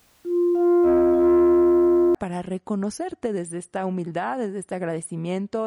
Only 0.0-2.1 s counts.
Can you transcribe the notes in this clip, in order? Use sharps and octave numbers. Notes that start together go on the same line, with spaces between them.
F4
F4 F5
C4 D#5
F4